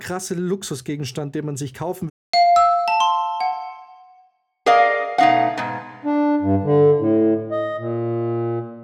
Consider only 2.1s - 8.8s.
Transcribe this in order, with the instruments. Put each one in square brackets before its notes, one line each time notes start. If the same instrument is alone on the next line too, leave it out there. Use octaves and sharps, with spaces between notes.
[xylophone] F5
E6
A5
C6
F#5
[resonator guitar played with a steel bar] G#4 A#4 D5 D#5 F5
B2 A3 D#4 F5 F#5
G#2 B2
[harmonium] D4
G2
D3
A2
D#5
A#2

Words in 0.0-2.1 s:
krasse Luxusgegenstand, den man sich kaufen